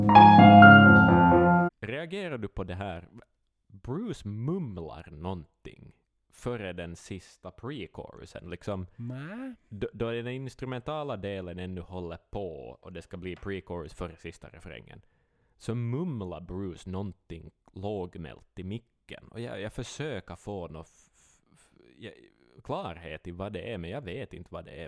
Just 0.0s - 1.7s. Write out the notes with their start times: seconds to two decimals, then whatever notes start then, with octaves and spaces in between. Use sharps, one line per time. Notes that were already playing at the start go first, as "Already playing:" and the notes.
Already playing: G#2
0.09 A#5
0.15 F3 G#5
0.38 G#2 F5
0.62 C#3 F6
0.86 F2
1.08 F2
1.31 F3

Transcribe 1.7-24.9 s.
Reagerar du på det här? Bruce mumlar någonting före den sista pre-chorusen. Liksom, då, då den instrumentala delen ännu håller på och det ska bli pre-chorus före sista refrängen, så mumlar Bruce någonting lågmält i micken. Och jag, jag försöker få någon klarhet i vad det är, men jag vet inte vad det är.